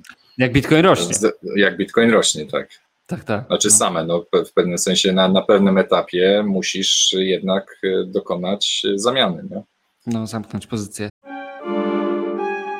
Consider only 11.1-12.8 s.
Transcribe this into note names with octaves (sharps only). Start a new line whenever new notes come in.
C#4 G5
G3 G#3 D4 F4 A4 D5
G4 G#5